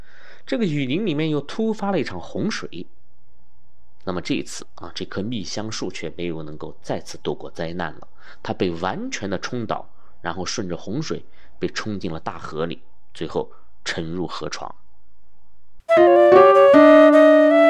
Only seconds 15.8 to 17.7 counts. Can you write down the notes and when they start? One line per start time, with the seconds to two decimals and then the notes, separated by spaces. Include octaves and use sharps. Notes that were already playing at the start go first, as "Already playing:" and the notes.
15.89 E5
15.97 F4 D#5
16.07 C#5
16.16 D5
16.32 F#4
16.36 G4 C#5
16.55 C#5
16.74 D4 D#5
17.13 D#5
17.51 E5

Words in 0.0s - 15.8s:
这个雨林里面又突发了一场洪水。那么这一次啊，这棵蜜香树却没有能够再次躲过灾难了，它被完全的冲倒，然后顺着洪水被冲进了大河里，最后沉入河床。